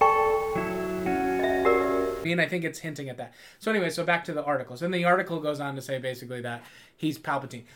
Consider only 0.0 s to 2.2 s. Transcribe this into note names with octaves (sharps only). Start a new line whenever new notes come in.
A4 D5 G5 C#6
F#3 E4
C#4 F#4
D#5 E5
G4 A#4 D5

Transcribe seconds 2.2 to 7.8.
mean? I think it's hinting at that. So anyway, so back to the article. So then the article goes on to say basically that he's Palpatine.